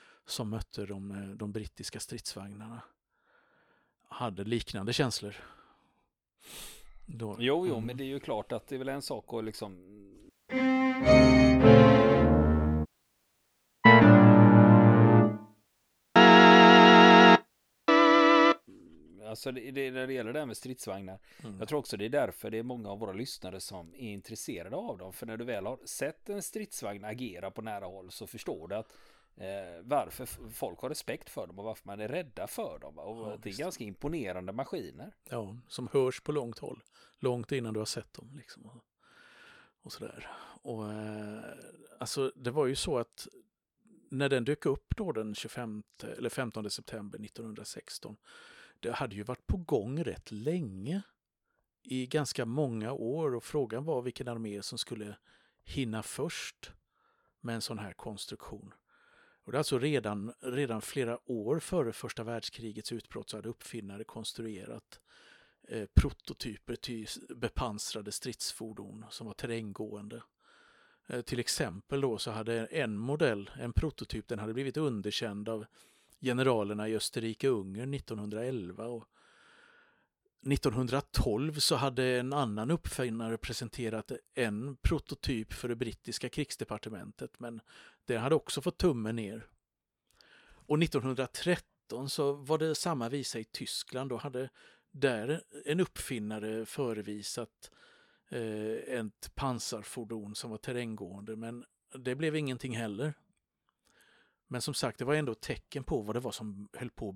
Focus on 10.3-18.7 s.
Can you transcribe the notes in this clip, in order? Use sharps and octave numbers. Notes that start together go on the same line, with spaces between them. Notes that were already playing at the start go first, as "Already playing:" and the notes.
C4
D2 C3 D#5 C#7
A#2 C#3 A3 C4 C#4 F4
D#2
A#2 A3 A#3 B5
A2 G3 G#3 D4
F#3 A#3 E4 G#4 F5 A#5
D4 E4 B4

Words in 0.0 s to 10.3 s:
som mötte de, eh, de brittiska stridsvagnarna hade liknande känslor. Då, Jo, jo, Mm. men det är ju klart att det är väl en sak att liksom